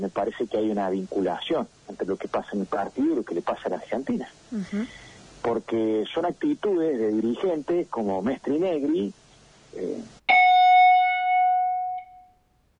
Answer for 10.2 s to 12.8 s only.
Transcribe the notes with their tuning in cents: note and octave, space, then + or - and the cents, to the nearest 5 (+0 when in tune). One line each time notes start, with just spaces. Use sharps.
F#5 -15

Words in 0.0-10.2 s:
Me parece que hay una vinculación entre lo que pasa en el partido y lo que le pasa a la Argentina. Porque son actitudes de dirigentes como Mestre y Negri eh,